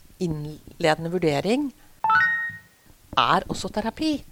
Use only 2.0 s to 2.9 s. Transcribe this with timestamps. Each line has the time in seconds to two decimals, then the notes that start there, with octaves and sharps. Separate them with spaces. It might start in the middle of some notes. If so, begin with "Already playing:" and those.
2.04 A5
2.10 E6
2.15 F#6
2.20 A#6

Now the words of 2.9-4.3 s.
er også terapi.